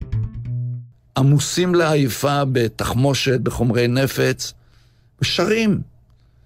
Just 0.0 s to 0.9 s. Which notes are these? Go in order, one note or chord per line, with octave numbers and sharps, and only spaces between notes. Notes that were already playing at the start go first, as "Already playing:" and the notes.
C3
A2
A3
A#2
B2